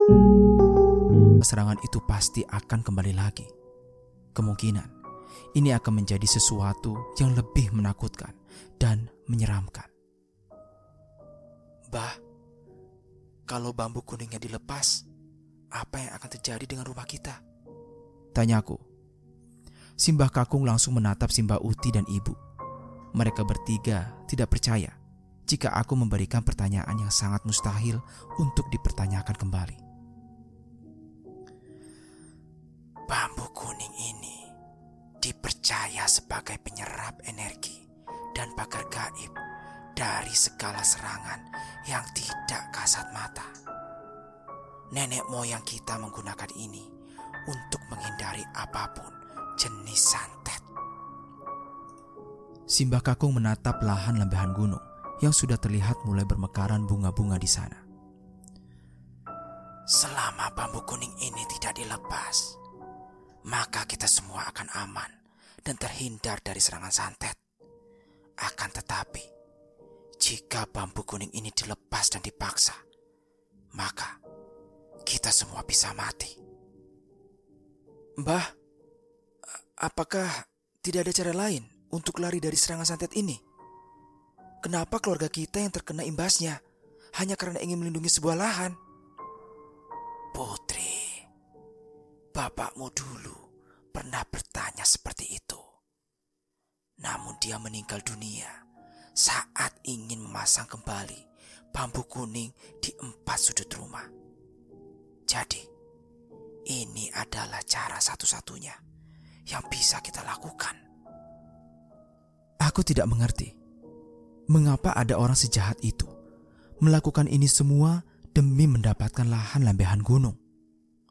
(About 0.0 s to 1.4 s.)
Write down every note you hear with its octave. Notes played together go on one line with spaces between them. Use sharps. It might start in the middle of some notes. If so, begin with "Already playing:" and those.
Already playing: G#4
B1 A#2 G3
G4
G4
G#2 D#3 A#3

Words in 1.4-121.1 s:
serangan itu pasti akan kembali lagi. Kemungkinan ini akan menjadi sesuatu yang lebih menakutkan dan menyeramkan. Bah, kalau bambu kuningnya dilepas, apa yang akan terjadi dengan rumah kita? Tanyaku. Simbah Kakung langsung menatap Simbah Uti dan ibu. Mereka bertiga tidak percaya jika aku memberikan pertanyaan yang sangat mustahil untuk dipertanyakan kembali. Bambu kuning ini dipercaya sebagai penyerap energi dan pagar gaib dari segala serangan yang tidak kasat mata. Nenek moyang kita menggunakan ini untuk menghindari apa pun jenis santet. Simbah Kakung menatap lahan lembahan gunung yang sudah terlihat mulai bermekaran bunga-bunga di sana. Selama bambu kuning ini tidak dilepas, maka kita semua akan aman dan terhindar dari serangan santet. Akan tetapi, jika bambu kuning ini dilepas dan dipaksa, maka kita semua bisa mati. Mbah, apakah tidak ada cara lain untuk lari dari serangan santet ini? Kenapa keluarga kita yang terkena imbasnya hanya karena ingin melindungi sebuah lahan? Putri, bapakmu dulu pernah bertanya seperti itu. Namun dia meninggal dunia saat ingin memasang kembali bambu kuning di empat sudut rumah. Jadi, ini adalah cara satu-satunya yang bisa kita lakukan. Aku tidak mengerti mengapa ada orang sejahat itu melakukan ini semua demi mendapatkan lahan lambehan gunung.